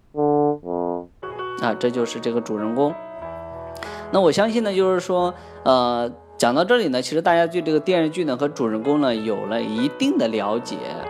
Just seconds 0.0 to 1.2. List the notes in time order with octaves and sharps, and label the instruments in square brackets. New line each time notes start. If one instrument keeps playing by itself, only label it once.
[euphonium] D3
F2